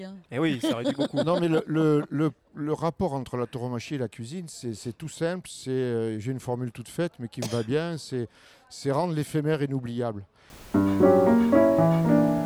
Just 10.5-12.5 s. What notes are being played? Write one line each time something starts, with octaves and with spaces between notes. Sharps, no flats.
G2
F#3 C#4 G4
A#3
C#4 E4
E3
A#3 D4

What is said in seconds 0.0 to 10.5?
hein. Et oui, ça réduit beaucoup. Non, mais le, le- le- le rapport entre la tauromachie et la cuisine, c'est c'est tout simple. C'est, euh, J'ai une formule toute faite, mais qui me va bien. C'est c'est rendre l'éphémère inoubliable.